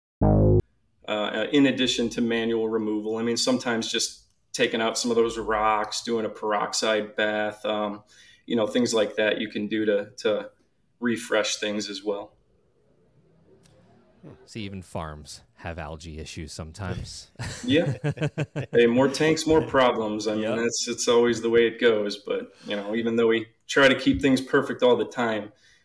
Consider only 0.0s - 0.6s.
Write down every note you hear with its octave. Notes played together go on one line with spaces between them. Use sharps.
G#1